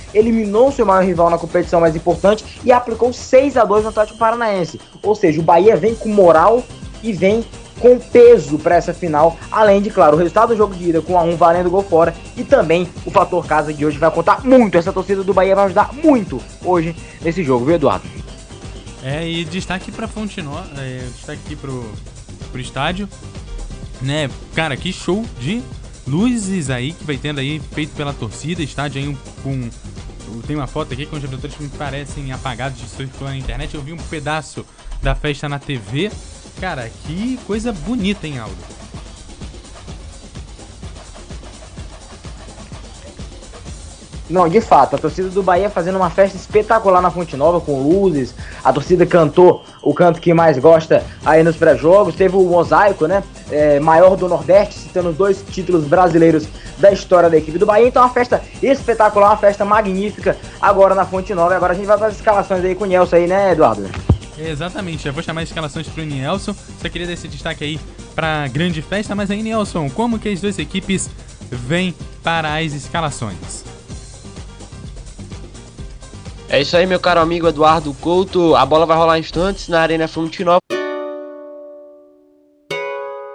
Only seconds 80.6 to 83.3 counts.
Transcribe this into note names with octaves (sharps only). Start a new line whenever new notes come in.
D4 F#4 D5 D#5
G#4 B4 C#5 F#5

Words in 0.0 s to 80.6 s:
eliminou seu maior rival na competição mais importante e aplicou 6 a 2 no Atlético Paranaense. Ou seja, o Bahia vem com moral e vem com peso para essa final, além de, claro, o resultado do jogo de ida com a 1 valendo gol fora e também o fator casa de hoje vai contar muito. Essa torcida do Bahia vai ajudar muito hoje nesse jogo, viu, Eduardo? É, e destaque para Fonte Nova, é, destaque aqui pro, pro estádio, né? Cara, que show de luzes aí que vai tendo aí, feito pela torcida, estádio aí com tem uma foto aqui com os jogadores que me parecem apagados de circular na internet. Eu vi um pedaço da festa na TV. Cara, que coisa bonita, hein, Aldo? Não, de fato, a torcida do Bahia fazendo uma festa espetacular na Fonte Nova, com luzes. A torcida cantou o canto que mais gosta aí nos pré-jogos. Teve o mosaico, né? É, maior do Nordeste, citando os dois títulos brasileiros da história da equipe do Bahia. Então, uma festa espetacular, uma festa magnífica agora na Fonte Nova. Agora a gente vai para as escalações aí com o Nelson aí, né, Eduardo? Exatamente, eu vou chamar as escalações pro Nelson. Só queria dar esse destaque aí pra grande festa. Mas aí, Nelson, como que as duas equipes vêm para as escalações? É isso aí, meu caro amigo Eduardo Couto. A bola vai rolar instantes na Arena Fonte Nova.